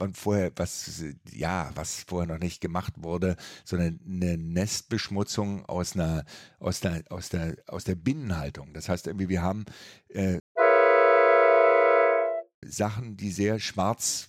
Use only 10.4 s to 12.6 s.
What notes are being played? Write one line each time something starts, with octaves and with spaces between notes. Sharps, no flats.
F4 G#4 A#4 B4 C#5 E5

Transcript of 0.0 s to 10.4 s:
man vorher, was ja, was vorher noch nicht gemacht wurde, sondern eine Nestbeschmutzung aus einer, aus der, aus der, aus der Binnenhaltung. Das heißt irgendwie, wir haben äh,